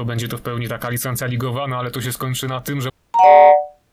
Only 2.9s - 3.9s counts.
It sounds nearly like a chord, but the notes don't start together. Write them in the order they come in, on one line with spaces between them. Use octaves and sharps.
A#5 F#5 D5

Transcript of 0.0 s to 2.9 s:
będzie to w pełni taka licencja ligowa, no ale to się skończy na tym, że